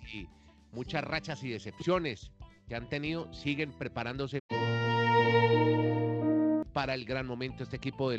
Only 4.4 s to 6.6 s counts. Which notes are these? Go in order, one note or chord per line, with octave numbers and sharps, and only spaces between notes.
A#2 A#4
A#3
A#2
D#4
A#3
D#4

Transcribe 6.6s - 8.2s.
para el gran momento este equipo de